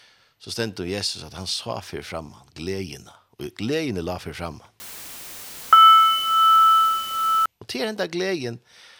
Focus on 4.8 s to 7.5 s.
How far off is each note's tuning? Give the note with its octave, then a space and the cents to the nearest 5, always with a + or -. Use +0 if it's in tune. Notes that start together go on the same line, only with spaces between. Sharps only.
E6 -5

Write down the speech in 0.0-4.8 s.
så stendte Jesus att han sa för framman gledene. och gledene la för framman.